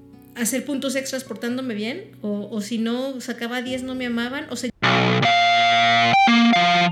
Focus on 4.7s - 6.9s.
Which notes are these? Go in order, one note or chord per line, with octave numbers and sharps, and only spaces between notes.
B1
A#2 F5
G5
A#3
F3 F5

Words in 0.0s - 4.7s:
hacer puntos extras portándome bien, o, si no sacaba 10 no me amaban, o sea,